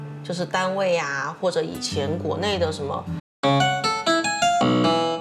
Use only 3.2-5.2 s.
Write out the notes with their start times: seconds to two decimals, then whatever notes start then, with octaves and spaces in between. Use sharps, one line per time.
3.44 C#3
3.60 F#5
3.84 A4
4.07 E4
4.24 G#5
4.42 F5
4.61 B1
4.84 E3